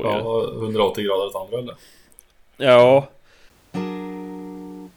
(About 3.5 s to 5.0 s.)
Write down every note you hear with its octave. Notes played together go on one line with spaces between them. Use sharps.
F#3 D4 G#4 A#4 A5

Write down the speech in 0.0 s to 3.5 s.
Ja, 180 grader åt andra eller? Ja.